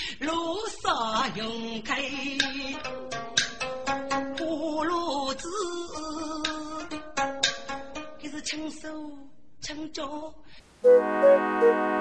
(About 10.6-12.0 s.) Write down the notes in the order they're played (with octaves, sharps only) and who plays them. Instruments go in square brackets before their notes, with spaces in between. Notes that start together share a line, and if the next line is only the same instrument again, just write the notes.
[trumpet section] G#3 B3 D#4 F#4 [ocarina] B4
[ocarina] C#5
A#4